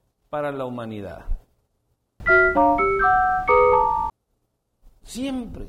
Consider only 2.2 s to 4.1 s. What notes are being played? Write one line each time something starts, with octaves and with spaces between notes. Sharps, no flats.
F#4 E5 F6 B6
D4 C#5 F5 A#5 D6
G4 E6 C#7
F#5 D6 E6 G6
G#4 B4 A#5 D6 D#6 C#7
A5 A#5 D6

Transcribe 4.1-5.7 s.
Siempre.